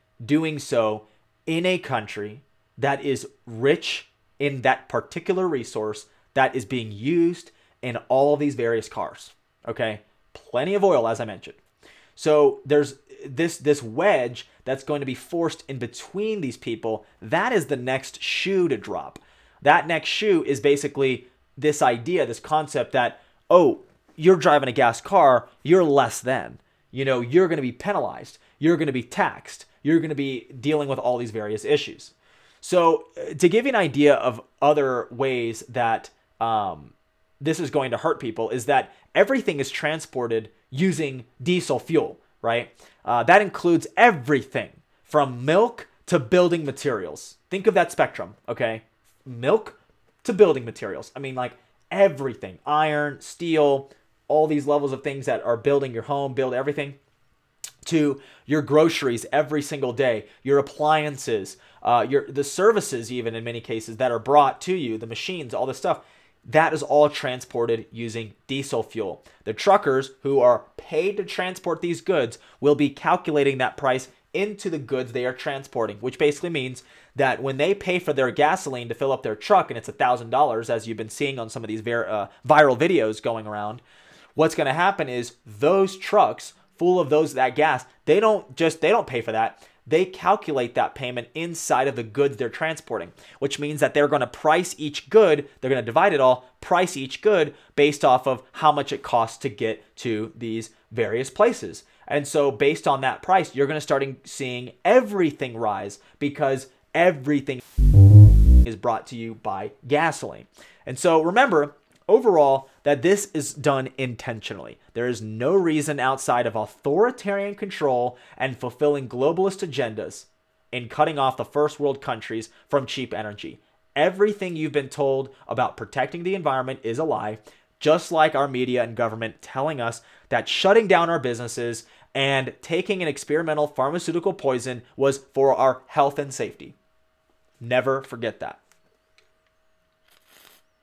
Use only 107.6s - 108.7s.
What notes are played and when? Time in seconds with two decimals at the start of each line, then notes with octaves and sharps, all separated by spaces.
107.78 G1
107.93 G2
108.10 G#2
108.25 G#1
108.45 B1